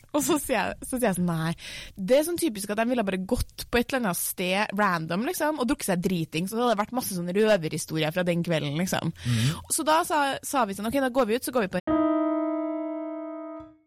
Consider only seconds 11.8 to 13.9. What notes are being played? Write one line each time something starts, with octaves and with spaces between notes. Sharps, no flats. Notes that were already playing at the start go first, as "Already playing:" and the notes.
D#4 E4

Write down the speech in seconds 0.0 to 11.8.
Og så sier jeg, så sier jeg sånn Nei, det er sånn typisk at de ville bare gått på et eller annet sted random, liksom, og drukket seg driting. Så det hadde vært masse sånne røverhistorier fra den kvelden, liksom. Så da sa, sa vi sånn Ok, da går vi ut, så går vi på